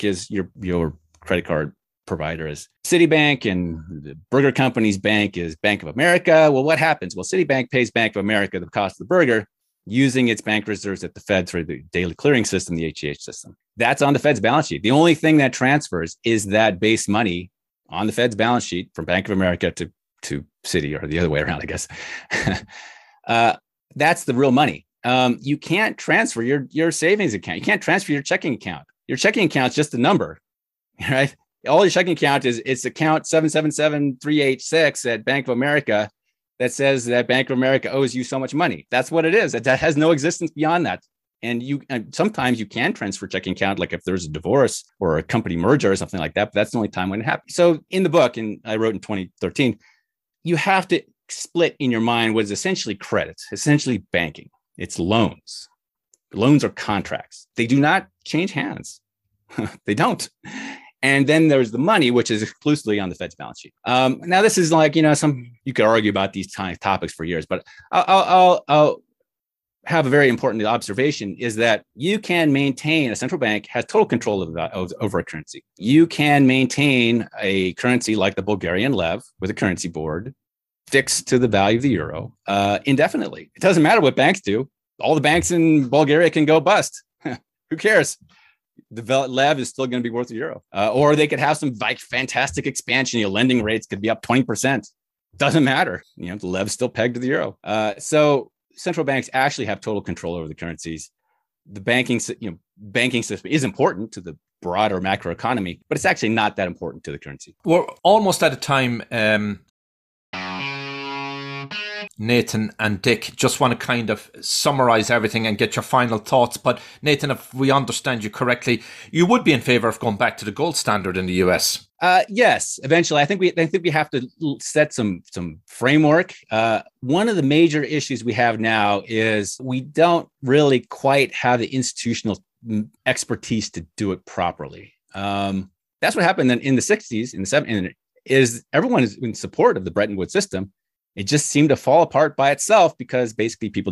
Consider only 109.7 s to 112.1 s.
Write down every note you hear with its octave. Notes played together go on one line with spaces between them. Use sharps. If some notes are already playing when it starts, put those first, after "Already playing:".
F#2
C#3
G#3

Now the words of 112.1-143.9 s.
Nathan and Dick. Just want to kind of summarize everything and get your final thoughts. But Nathan, if we understand you correctly, you would be in favor of going back to the gold standard in the US. Uh, yes, eventually. I think we I think we have to set some some framework. Uh, one of the major issues we have now is we don't really quite have the institutional expertise to do it properly. Um, that's what happened then in the 60s, in the 70s, is everyone is in support of the Bretton Woods system. It just seemed to fall apart by itself because basically people